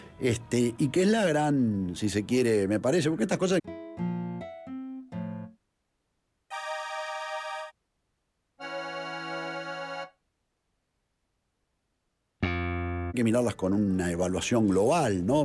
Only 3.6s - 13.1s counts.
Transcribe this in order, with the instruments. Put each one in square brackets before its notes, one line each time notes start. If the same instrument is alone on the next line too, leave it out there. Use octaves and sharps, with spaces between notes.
[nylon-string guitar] G#3 E4
A#2 F3
E5 F#5
C4
A2 F3
[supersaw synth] D#5 G5 A#5 D6 G#6
[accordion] E3 C#4 C#5 F#5 F6
[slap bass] F2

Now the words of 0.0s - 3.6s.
Este, y que es la gran, si se quiere, me parece, porque estas cosas hay